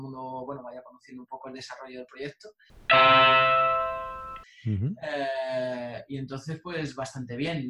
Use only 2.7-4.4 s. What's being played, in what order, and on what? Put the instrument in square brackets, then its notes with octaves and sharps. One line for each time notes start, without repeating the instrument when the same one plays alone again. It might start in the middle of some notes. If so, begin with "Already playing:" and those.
[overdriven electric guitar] C5 E5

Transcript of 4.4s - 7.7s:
Eh, y entonces, pues bastante bien.